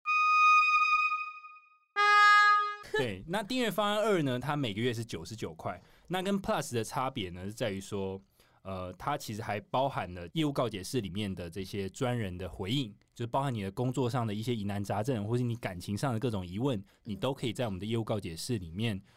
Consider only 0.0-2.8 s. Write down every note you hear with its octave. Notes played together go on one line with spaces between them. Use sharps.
D#6
G#4